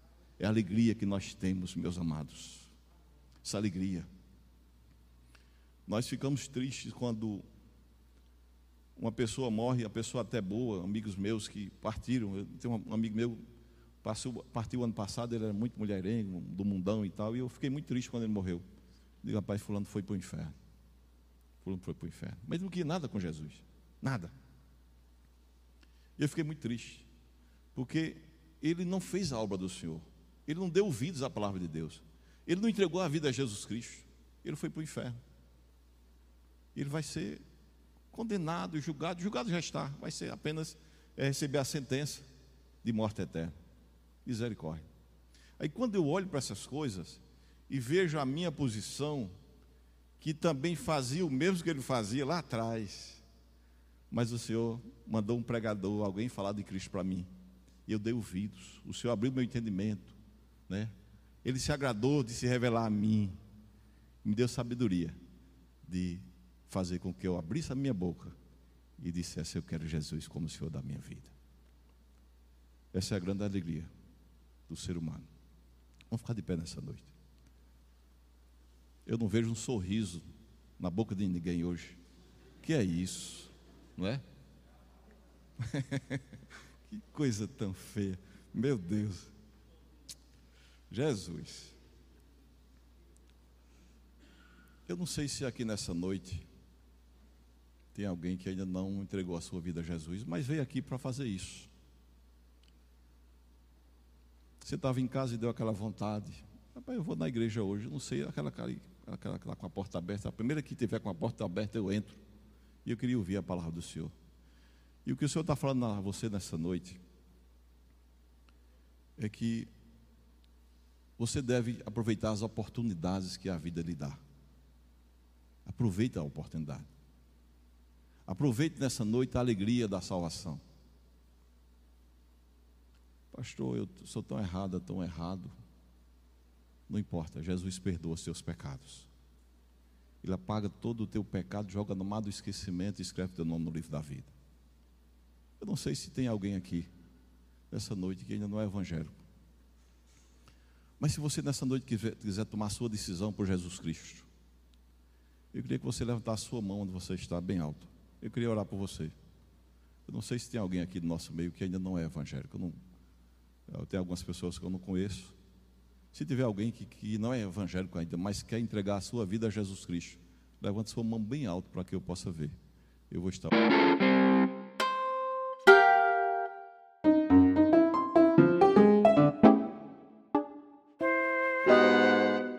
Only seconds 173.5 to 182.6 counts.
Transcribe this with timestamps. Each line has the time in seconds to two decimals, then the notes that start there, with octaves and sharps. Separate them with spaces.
173.52 A3 E4 A#4 D5
173.70 C#4 F4 G#4 A4
174.00 G3 C4
174.80 C5
175.67 G4 A#4 F5 G5
177.04 D#4
177.30 F#2
177.56 D#4
177.73 E4
177.94 C6
178.16 E4
178.38 F3
178.61 G4
178.76 G#3
179.05 E5
179.17 D3
179.43 A3 B3 C#4 E4 G4 G#4
180.35 D4 G#4
181.01 E4 C5
181.66 G#2 B3 F#4 G4 D#5 F#5